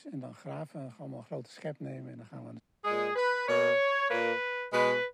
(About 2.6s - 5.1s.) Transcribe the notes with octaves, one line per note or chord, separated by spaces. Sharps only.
A#2 G#3 G#4
B4
B2 A#3 C#5
A#2 A#3 B4
B2 G#3 B4